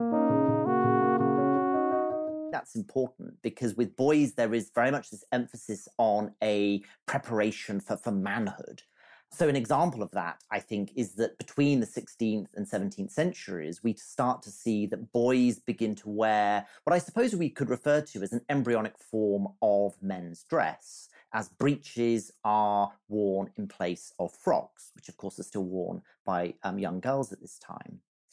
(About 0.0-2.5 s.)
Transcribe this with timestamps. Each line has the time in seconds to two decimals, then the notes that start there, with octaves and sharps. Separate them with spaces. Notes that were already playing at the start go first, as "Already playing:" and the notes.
Already playing: A#3
0.12 C#4 D#4
0.30 C#3
0.48 C#3
0.66 A#3 F#4
0.84 C#3
1.02 A#3
1.19 C#3 F#4
1.38 C#4
1.55 C#4
1.74 D#4
1.91 D#4
2.10 D#4
2.27 D#4